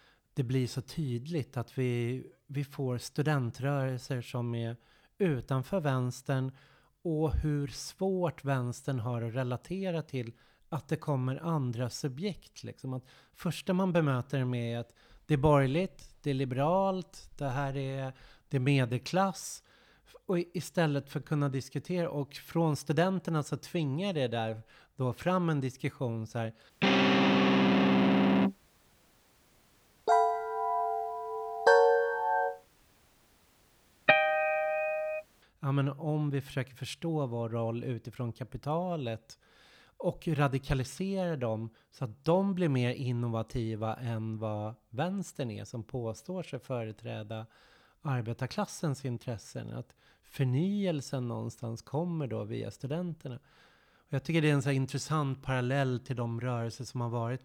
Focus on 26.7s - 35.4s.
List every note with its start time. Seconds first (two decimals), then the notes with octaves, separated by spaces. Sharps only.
26.83 G3 C4 C#4
30.08 A4 F5 G5 B5
31.67 A#4 C#5 F#5 A5 G6
34.09 D#5 G5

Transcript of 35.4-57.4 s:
ja men om vi försöker förstå vår roll utifrån kapitalet och radikalisera dem så att de blir mer innovativa än vad vänstern är som påstår sig företräda arbetarklassens intressen. Att förnyelsen någonstans kommer då via studenterna. Och jag tycker det är en så intressant parallell till de rörelser som har varit